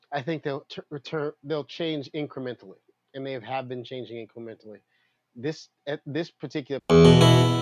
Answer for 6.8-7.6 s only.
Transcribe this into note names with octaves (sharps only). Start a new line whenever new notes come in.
E2
B2
B2 E4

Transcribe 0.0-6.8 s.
I think they'll t- return. They'll change incrementally, and they have been changing incrementally. This at this particular